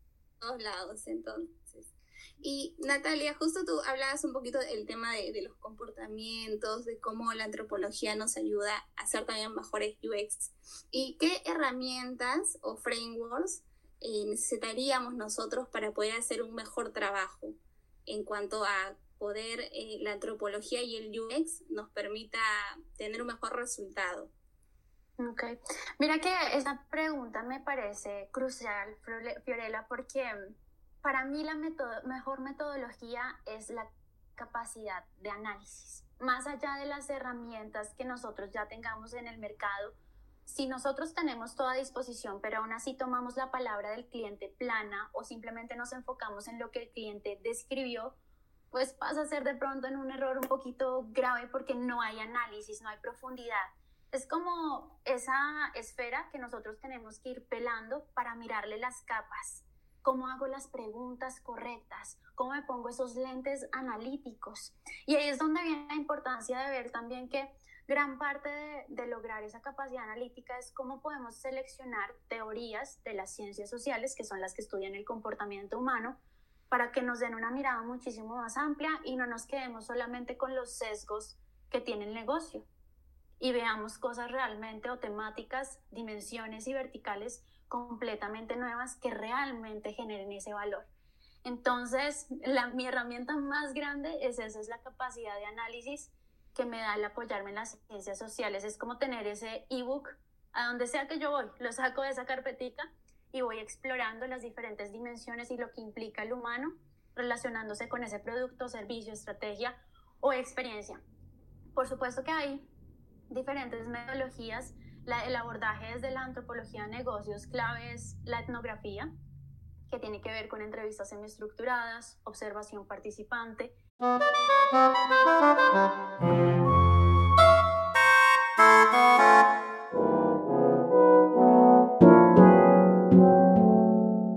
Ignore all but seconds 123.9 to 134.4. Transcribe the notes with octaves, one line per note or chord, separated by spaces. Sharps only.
B3
D5
D6
C#5
C4
B5
C5
E4
D4
C5
G3
C3 F3 C4
F2 C#6
E5 F5
C5 A#5 C#6
A3 E4 A4 C6
B3 C#6
A3 C#4 F4
G#1 E3 G3 A#3 B4
C#3 E3 F3 B3 G#4
F#3 D#4 B4
F#3 A3 B3
F3 A#3 D4 E4 A#4 C#5
F#3 C4 G#4 B4
F#3 C4
A3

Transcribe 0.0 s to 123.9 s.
todos lados, entonces. Y Natalia, justo tú hablabas un poquito del tema de, los comportamientos, de cómo la antropología nos ayuda a hacer también mejores UX. ¿Y qué herramientas o frameworks eh, necesitaríamos nosotros para poder hacer un mejor trabajo en cuanto a poder eh, la antropología y el UX nos permita tener un mejor resultado? Ok. Mira que esa pregunta me parece crucial, Fiorella, porque para mí la mejor metodología es la capacidad de análisis. Más allá de las herramientas que nosotros ya tengamos en el mercado, si nosotros tenemos toda disposición, pero aún así tomamos la palabra del cliente plana o simplemente nos enfocamos en lo que el cliente describió, pues pasa a ser de pronto en un error un poquito grave porque no hay análisis, no hay profundidad. Es como esa esfera que nosotros tenemos que ir pelando para mirarle las capas cómo hago las preguntas correctas, cómo me pongo esos lentes analíticos. Y ahí es donde viene la importancia de ver también que gran parte de, lograr esa capacidad analítica es cómo podemos seleccionar teorías de las ciencias sociales, que son las que estudian el comportamiento humano, para que nos den una mirada muchísimo más amplia y no nos quedemos solamente con los sesgos que tiene el negocio y veamos cosas realmente o temáticas, dimensiones y verticales completamente nuevas que realmente generen ese valor. Entonces, mi herramienta más grande es esa, es la capacidad de análisis que me da el apoyarme en las ciencias sociales. Es como tener ese ebook a donde sea que yo voy, lo saco de esa carpetica y voy explorando las diferentes dimensiones y lo que implica el humano relacionándose con ese producto, servicio, estrategia o experiencia. Por supuesto que hay diferentes metodologías el abordaje desde la antropología de negocios clave es la etnografía, que tiene que ver con entrevistas semiestructuradas, observación participante,